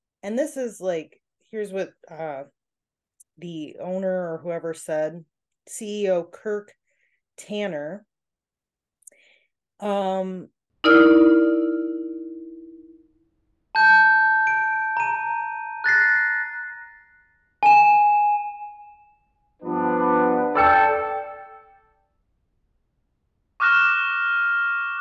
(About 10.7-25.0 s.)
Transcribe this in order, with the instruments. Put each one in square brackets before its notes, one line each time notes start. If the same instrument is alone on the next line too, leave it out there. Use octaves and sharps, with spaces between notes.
[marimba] D#4 E4 A#4 D5 F6
[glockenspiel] A5 G6
D7
A#5 D#7
F#6 A6 A#6 C7
G#5 E7
[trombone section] G2 F3 B3 [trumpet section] D4 B4
[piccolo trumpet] A4 [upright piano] D5 E6 C#7 [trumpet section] G5
[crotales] C#6 D6 F6 F#6 A#6 E7